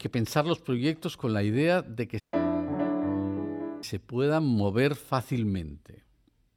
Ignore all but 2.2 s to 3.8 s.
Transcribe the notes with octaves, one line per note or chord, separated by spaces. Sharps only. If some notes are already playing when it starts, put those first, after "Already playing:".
F2 D4 E4
D3 F#3
D4 E4
G2
E3 G#3
E4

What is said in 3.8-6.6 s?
se puedan mover fácilmente,